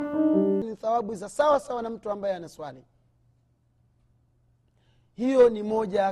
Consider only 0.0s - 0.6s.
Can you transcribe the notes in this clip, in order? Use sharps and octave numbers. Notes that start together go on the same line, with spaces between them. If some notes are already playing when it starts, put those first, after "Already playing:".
Already playing: D4
D#4
G3